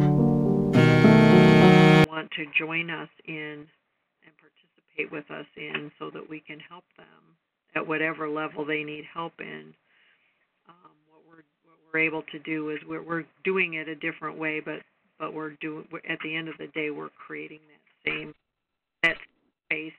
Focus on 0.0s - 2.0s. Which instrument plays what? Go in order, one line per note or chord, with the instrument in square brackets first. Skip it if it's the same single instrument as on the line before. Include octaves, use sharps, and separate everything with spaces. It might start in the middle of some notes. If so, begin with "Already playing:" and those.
Already playing: [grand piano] D3 F#3
A#3
G3
[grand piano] B2 [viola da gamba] D#3
[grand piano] A3
F#3
F#3